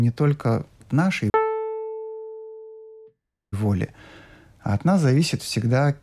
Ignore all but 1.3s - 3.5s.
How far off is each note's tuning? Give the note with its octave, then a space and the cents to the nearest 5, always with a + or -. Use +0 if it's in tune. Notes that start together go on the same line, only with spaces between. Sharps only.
A4 +0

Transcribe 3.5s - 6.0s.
воли, а от нас зависит всегда,